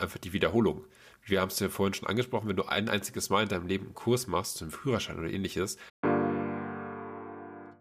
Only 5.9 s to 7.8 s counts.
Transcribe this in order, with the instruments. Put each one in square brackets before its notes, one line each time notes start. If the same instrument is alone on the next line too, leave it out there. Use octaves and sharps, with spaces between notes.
[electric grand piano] G2 D3 G3 A#3 F4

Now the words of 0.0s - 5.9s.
einfach die Wiederholung. Wir haben es ja vorhin schon angesprochen, wenn du ein einziges Mal in deinem Leben einen Kurs machst, zum Führerschein oder ähnliches,